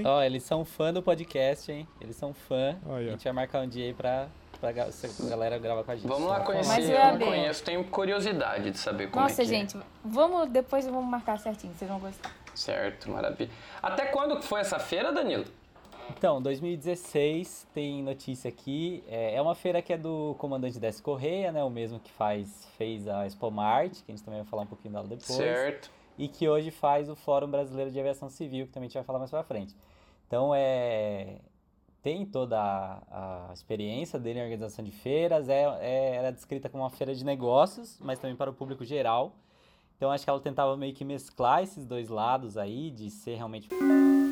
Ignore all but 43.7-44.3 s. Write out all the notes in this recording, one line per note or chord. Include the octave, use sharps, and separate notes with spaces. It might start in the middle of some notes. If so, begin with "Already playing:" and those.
F#4
C#4
D#5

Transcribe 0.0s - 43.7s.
Ó, eles são fã do podcast, hein? Eles são fã. Olha. A gente vai marcar um dia aí pra, pra a galera gravar com a gente. Vamos lá Mas conhecer. o Eu não conheço, tenho curiosidade de saber como Nossa, é que gente, vamos depois vamos marcar certinho, vocês vão gostar. é. Certo, maravilha. Até quando foi essa feira, Danilo? Então, 2016 tem notícia aqui. É, é uma feira que é do comandante Décio Correia, né? O mesmo que faz, fez a Expo Marte, que a gente também vai falar um pouquinho dela depois. Certo. E que hoje faz o Fórum Brasileiro de Aviação Civil, que também a gente vai falar mais pra frente. Então, é, tem toda a, a experiência dele em organização de feiras, é, é- era descrita como uma feira de negócios, mas também para o público geral. Então acho que ela tentava meio que mesclar esses dois lados aí, de ser realmente